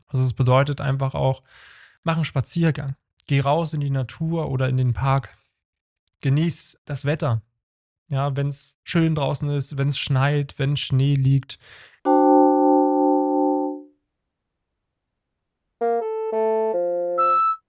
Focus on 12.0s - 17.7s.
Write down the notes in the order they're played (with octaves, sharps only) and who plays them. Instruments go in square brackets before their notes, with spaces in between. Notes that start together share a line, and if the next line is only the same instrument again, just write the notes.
[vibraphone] D4 F#4 C5 G5 A5
[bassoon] A#3
A4
A3
F3
[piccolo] E6